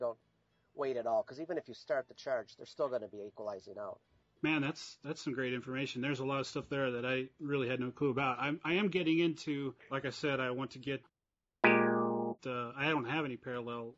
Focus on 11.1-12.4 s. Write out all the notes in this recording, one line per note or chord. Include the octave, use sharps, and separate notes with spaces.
A#2 G#3 G4